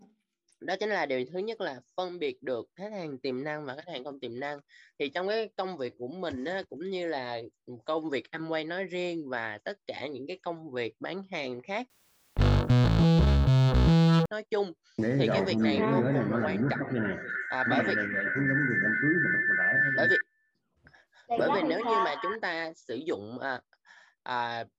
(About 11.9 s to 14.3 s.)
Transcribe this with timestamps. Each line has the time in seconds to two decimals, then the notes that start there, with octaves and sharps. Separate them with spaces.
12.38 G1
12.70 B2
12.84 A1
12.99 E3
13.19 C#2
13.47 C3
13.74 B1
13.87 E3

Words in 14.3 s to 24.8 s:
nói chung Để thì cái việc này vô cùng quan trọng. à, bởi vì bởi vì bởi vì nếu như mà chúng ta sử dụng à, à,